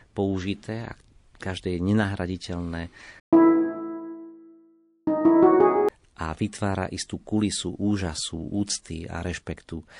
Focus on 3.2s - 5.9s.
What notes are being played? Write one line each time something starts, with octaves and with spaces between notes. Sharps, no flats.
E4
D#4
E4
F#4
G#4